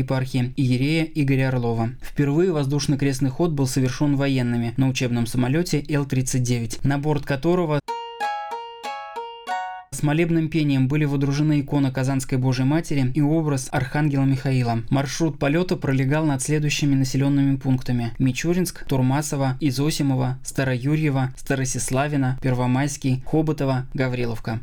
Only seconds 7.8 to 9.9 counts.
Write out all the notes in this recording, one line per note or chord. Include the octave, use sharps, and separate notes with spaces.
A#4
C#5 E5 G#5
A#4
C#5 E5 G#5
A#4
C#5 F#5 A#5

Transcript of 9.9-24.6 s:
с молебным пением были водружены икона Казанской Божьей Матери и образ Архангела Михаила. Маршрут полета пролегал над следующими населенными пунктами– Мичуринск, Турмасово, Изосимово, Староюрьево, Старосиславина, Первомайский, Хоботово, Гавриловка.